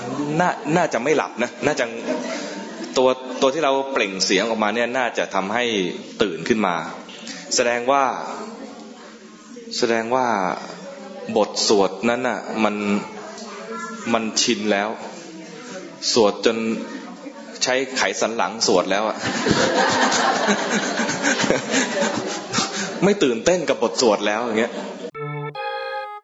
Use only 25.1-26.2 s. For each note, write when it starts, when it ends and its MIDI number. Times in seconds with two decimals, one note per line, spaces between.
25.15 25.48 50
25.15 25.49 69
25.55 26.17 68
25.55 25.96 70
25.55 26.04 72
25.55 26.04 80